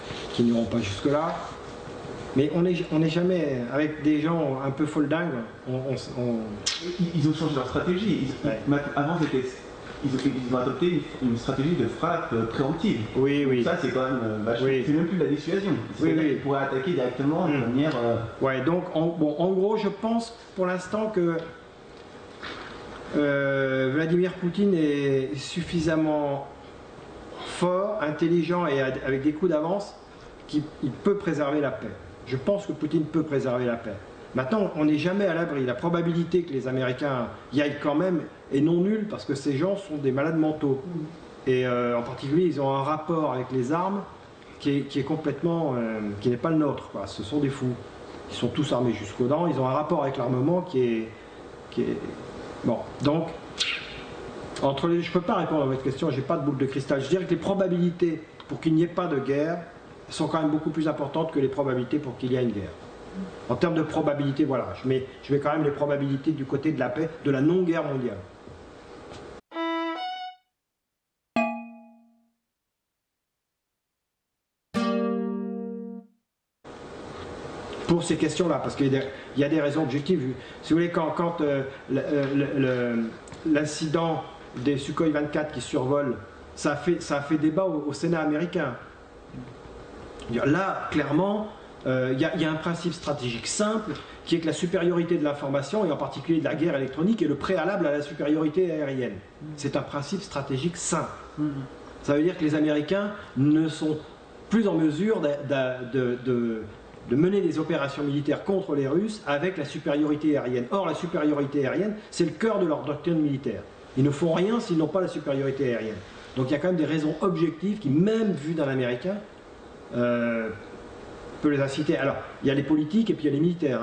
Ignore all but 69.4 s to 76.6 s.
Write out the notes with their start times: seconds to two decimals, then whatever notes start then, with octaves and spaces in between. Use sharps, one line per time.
69.53 E4
69.98 F#5
71.36 A#3 E5 G#5 D#7
74.74 G3 A#3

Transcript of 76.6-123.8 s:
Pour ces questions-là, parce qu'il y a des- raisons objectives. Si vous voulez, quand, quand euh, le- l'incident des Sukhoi 24 qui survolent, ça a fait, ça a fait débat au Sénat américain. Là, clairement, euh, il y, a- un principe stratégique simple qui est que la supériorité de l'information, et en particulier de la guerre électronique, est le préalable à la supériorité aérienne. C'est un principe stratégique simple. Ça veut dire que les Américains ne sont plus en mesure de- de mener des opérations militaires contre les Russes avec la supériorité aérienne. Or, la supériorité aérienne, c'est le cœur de leur doctrine militaire. Ils ne font rien s'ils n'ont pas la supériorité aérienne. Donc il y a quand même des raisons objectives qui, même vues d'un Américain, euh, peut les inciter. Alors, il y a les politiques et puis il y a les militaires.